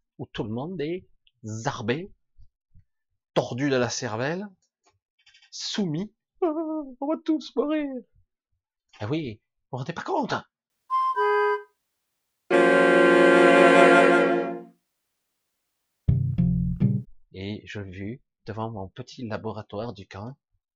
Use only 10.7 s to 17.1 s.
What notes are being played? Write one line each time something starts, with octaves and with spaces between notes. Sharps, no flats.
C6
G#4 B5 G6
F3 F#3 A#3 C#4 F4
G2 C3 D#3
D1 C3 F3
G2 A#2 C#3 G3